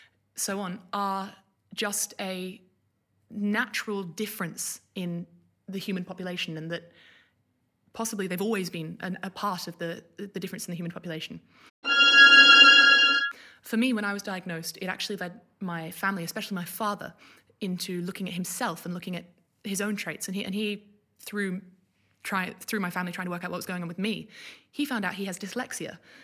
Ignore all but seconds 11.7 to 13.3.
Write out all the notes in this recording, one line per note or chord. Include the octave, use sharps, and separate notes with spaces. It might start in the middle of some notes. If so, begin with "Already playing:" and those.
F6 G#6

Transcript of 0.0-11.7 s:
so on, are just a natural difference in the human population and that possibly they've always been an, a part of the, the difference in the human population.